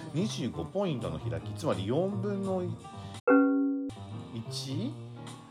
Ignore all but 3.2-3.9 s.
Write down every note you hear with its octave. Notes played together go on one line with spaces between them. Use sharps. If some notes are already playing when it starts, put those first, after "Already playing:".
C#4 G4 B4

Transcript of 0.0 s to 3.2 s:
25ポイントの開き、つまり4分の1